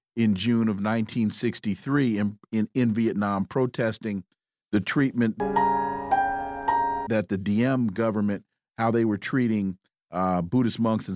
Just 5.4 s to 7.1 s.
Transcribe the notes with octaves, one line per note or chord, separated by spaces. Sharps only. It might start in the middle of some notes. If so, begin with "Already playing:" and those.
Already playing: C#3 G3 G#5
A#5
G5
A#5